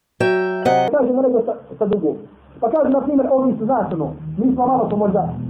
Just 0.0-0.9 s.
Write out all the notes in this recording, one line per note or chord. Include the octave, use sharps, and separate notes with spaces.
F#3 E5 G5
C3 D#5 F#5